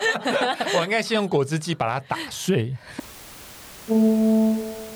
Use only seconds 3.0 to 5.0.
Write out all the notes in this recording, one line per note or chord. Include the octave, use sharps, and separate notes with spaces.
A3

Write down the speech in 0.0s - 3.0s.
我应该先用果汁机把它打碎，